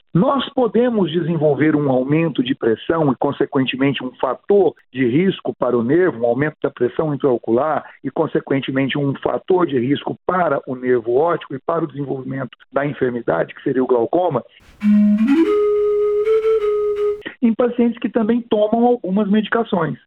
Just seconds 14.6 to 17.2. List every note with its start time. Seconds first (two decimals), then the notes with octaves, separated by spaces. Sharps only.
14.82 G#3
15.17 A3
15.26 C#4
15.35 E4
15.44 G#4
16.24 A4
16.42 A4
16.59 G#4
16.95 G#4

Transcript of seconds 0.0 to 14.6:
Nós podemos desenvolver um aumento de pressão e, consequentemente, um fator de risco para o nervo, um aumento da pressão intraocular e, consequentemente, um fator de risco para o nervo óptico e para o desenvolvimento da enfermidade, que seria o glaucoma,